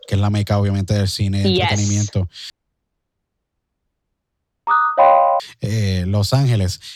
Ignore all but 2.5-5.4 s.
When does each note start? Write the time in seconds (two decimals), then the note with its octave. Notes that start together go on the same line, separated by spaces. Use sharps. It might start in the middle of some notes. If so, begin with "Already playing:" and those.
4.67 A#5 D6 D#6 F#6
4.97 C#5 D#5 F5 G5 B5 C6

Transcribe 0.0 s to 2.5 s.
que es la meca obviamente del cine y entretenimiento.